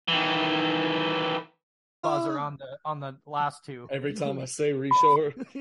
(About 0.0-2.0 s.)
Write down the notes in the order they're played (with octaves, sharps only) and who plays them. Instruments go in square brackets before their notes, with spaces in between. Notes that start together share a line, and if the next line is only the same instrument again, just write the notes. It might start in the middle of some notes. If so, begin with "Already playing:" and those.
[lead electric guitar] D#3 E3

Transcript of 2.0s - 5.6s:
buzzer on the on the last two. Every time I say Richard.